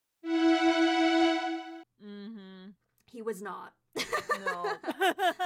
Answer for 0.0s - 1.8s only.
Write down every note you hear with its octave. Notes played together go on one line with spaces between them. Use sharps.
E4 F#5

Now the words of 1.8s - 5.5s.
Mm-hmm. He was not. No.